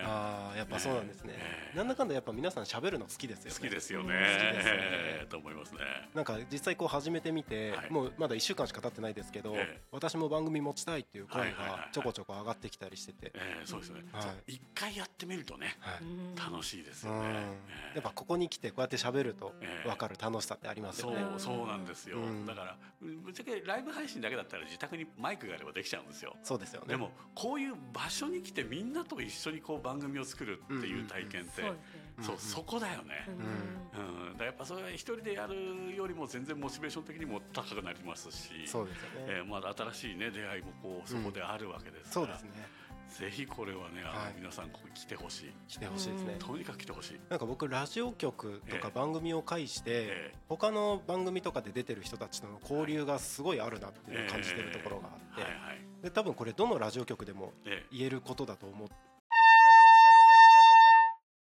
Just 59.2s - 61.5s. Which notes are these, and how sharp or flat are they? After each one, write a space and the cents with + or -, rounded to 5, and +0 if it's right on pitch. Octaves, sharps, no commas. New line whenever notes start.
A5 +45